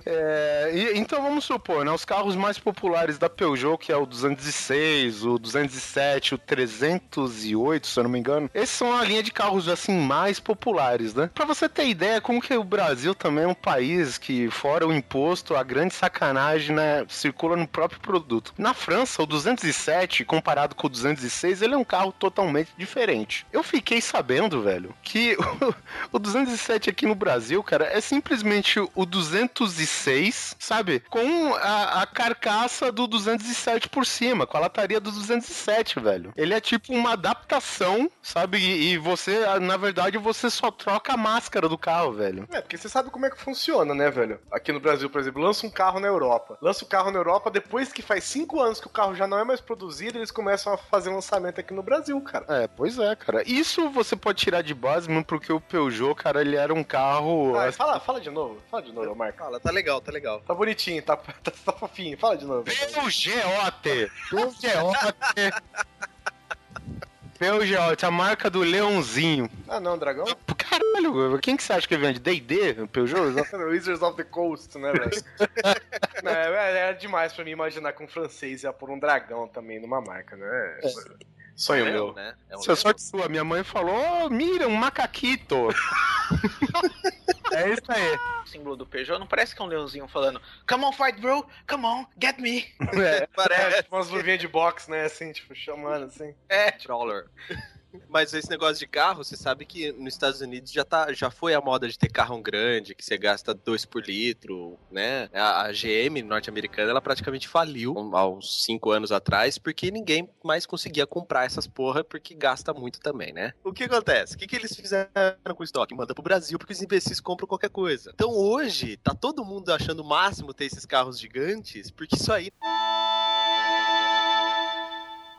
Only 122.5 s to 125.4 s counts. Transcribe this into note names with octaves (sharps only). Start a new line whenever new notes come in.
E4 A5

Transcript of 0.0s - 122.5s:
É, e- então vamos supor, né, os carros mais populares da Peugeot, que é o 206, o 207, o 308, se eu não me engano, esses são a linha de carros assim mais populares, né? Pra você ter ideia, como que o Brasil também é um país que, fora o imposto, a grande sacanagem, né, circula no próprio produto. Na França, o 207, comparado com o 206, ele é um carro totalmente diferente. Eu fiquei sabendo, velho, que o 207 aqui no Brasil, cara, é simplesmente o 206, sabe? Com a, a carcaça do 207 por cima, com a lataria do 207, velho. Ele é tipo uma adaptação, sabe? E, e você, na verdade, você só troca a máscara do carro, velho. É, porque você sabe como é que funciona, né, velho? Aqui no Brasil, por exemplo, lança um carro na Europa. Lança o carro na Europa, depois que faz cinco anos que o carro já não é mais produzido, eles começam a fazer lançamento aqui no Brasil, cara. É, pois é, cara. Isso você pode tirar de base, mesmo porque o Peugeot, cara, ele era um carro. Ah, fala, fala de novo, fala de novo, Marco. Fala, tá legal, tá legal. Tá bonitinho, tá, tá, tá fofinho, fala de novo. Peugeot! Peugeot! Peugeot, a marca do leãozinho. Ah, não, dragão? Caralho, quem que você acha que vende? D&D? Peugeot? Wizards of the Coast, né, velho? Não, é, era demais pra mim imaginar que um francês ia pôr um dragão também numa marca, né? Sonho leão, meu. né? É um Isso é sorte sua. Minha mãe falou, oh, mira, um macaquito. é isso aí. Símbolo do Peugeot não parece que é um leãozinho falando Come on, fight, bro! Come on, get me! É, Parece. tipo umas luvinhas de boxe, né? Assim, tipo, chamando assim. É, Trawler. Mas esse negócio de carro, você sabe que nos Estados Unidos já, tá, já foi a moda de ter carro grande, que você gasta 2 por litro, né? A, GM norte-americana, ela praticamente faliu há uns 5 anos atrás, porque ninguém mais conseguia comprar essas porra, porque gasta muito também, né? O que acontece? O que, que eles fizeram com o estoque? Manda pro Brasil, porque os imbecis compram qualquer coisa. Então hoje, tá todo mundo achando o máximo ter esses carros gigantes, porque isso aí